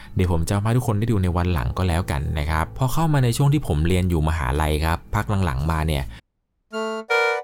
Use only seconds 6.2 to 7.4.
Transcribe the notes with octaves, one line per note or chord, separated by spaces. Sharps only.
A3 F6
A#4 B4 D5 F#5